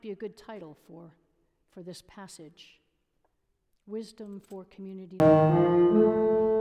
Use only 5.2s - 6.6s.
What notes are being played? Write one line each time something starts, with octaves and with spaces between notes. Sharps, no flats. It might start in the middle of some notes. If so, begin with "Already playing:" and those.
Already playing: D#3
F3
A3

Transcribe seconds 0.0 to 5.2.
be a good title for for this passage Wisdom for Community